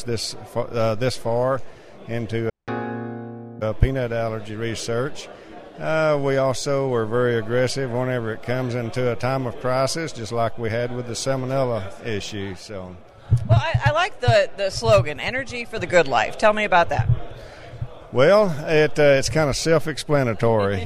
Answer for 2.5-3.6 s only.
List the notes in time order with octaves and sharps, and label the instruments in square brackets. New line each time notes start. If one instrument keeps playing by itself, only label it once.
[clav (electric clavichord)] A#2 C4 F#4 G#4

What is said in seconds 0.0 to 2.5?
this uh, this far into